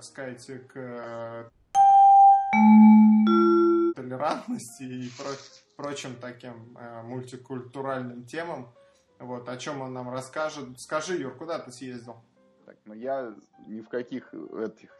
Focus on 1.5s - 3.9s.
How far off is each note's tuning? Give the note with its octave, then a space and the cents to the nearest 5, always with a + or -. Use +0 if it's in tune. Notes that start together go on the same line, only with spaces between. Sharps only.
G5 +15
A3 -40
F4 -40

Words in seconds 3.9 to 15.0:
толерантности и прочим таким э, мультикультуральным темам. Вот, о чем он нам расскажет. Скажи, Юр, куда ты съездил? Так, ну я ни в каких этих